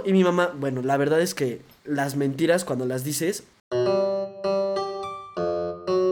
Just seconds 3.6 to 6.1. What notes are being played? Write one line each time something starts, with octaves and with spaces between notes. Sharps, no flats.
B2
G3
G3
G4
D6
F2
F#3